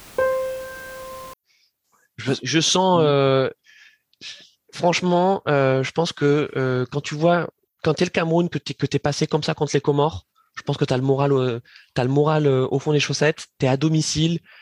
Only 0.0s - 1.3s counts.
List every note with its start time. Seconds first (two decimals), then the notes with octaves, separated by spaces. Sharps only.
0.18 C5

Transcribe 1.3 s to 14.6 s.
Je, sens, euh, franchement, euh, je pense que euh, quand tu vois, quand tu es le Cameroun, que tu es, passé comme ça contre les Comores, je pense que tu as le moral, euh, as le moral euh, au fond des chaussettes. T'es à domicile.